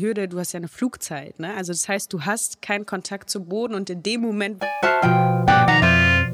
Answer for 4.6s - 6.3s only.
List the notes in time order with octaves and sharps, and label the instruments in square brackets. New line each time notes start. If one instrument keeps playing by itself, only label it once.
[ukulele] D5 G#5
[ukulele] F#4 E5 A5 [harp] C5 F6 C7
[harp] B2 F3 [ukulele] F4 G5
[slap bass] G2 A#2 [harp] D5 D6 [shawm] F#5 [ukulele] G5
[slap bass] D#3 [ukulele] F#5 [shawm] A#5
[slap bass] F2 [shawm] F4 [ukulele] C5 E5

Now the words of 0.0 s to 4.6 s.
Hürde, du hast ja eine Flugzeit. Ne? Also das heißt, du hast keinen Kontakt zum Boden und in dem Moment